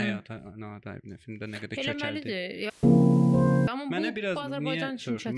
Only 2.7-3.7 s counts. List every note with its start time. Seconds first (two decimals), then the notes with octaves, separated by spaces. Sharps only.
2.83 C#3 F3 A#3 C4 E4
3.34 C#3 C5